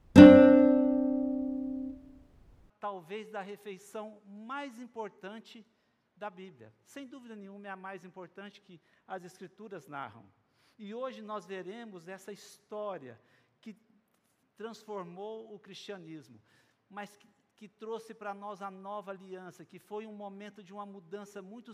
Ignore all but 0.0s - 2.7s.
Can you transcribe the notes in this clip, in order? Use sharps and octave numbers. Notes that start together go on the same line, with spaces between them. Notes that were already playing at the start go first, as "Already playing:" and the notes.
C4 D4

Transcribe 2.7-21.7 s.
talvez da refeição mais importante da Bíblia. Sem dúvida nenhuma, é a mais importante que as Escrituras narram. E hoje nós veremos essa história que transformou o cristianismo, mas que, que trouxe para nós a nova aliança, que foi um momento de uma mudança muito